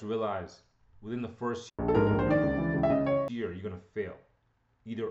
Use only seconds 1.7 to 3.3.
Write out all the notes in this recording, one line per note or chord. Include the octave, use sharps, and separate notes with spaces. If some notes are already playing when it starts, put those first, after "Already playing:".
A#1
A4
G#2 A#4
A#4
A#1
C5
D#3 D5
C#2
E3
C#2
E5
C#3 D#5
C#5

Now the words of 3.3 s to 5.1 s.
year you're going to fail. Either